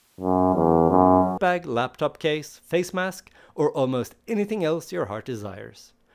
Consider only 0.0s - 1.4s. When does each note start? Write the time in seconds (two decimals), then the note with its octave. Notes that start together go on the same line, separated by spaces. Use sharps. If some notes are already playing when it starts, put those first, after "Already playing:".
0.20 F#2
0.55 E2
0.90 F#2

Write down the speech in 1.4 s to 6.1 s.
bag, laptop case, face mask, or almost anything else your heart desires.